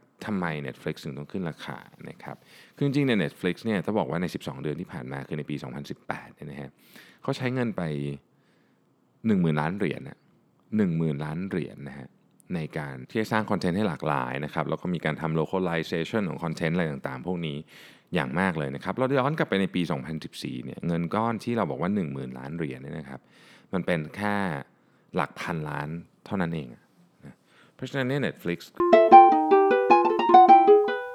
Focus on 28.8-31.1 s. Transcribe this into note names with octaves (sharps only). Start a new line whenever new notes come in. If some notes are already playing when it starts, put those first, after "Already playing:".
Already playing: F4
A4 E5
F4 G5
D#4
G4
B4
F4 G#5
A5
A4
A#5
F4
F#5
E4 G5
G#4
B4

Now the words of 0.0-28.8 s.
ทำไม Netflix ถึงต้องขึ้นราคา นะครับ คือจริงๆใน Netflix เนี่ยถ้าบอกว่าใน 12 เดือนที่ผ่านมาคือในปี 2018เนี่ยนะฮะ เขาใช้เงินไป 10,000 ล้านเหรียญนะ 10,000ล้านเหรียญนะฮะ ในการที่จะสร้างคอนเทนต์ให้หลากหลายนะครับแล้วก็มีการทำ localization ของคอนเทนต์อะไรต่างๆ พวกนี้ อย่างมากเลยนะครับ เราย้อนกลับไปในปี 2014เนี่ยเงินก้อนที่เราบอกว่า 10,000 ล้านเหรียญเนี่ยนะครับ มันเป็นแค่หลักพันล้านเท่านั้นเอง เพราะฉะนั้นเนี่ย Netflix